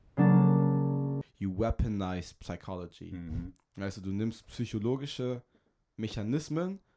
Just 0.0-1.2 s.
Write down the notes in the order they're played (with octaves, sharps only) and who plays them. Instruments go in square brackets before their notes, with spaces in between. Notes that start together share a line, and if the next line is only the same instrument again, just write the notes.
[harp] C#3 F#3 A#3 D4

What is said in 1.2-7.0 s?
you weaponize psychology. Mhm. Also du nimmst psychologische Mechanismen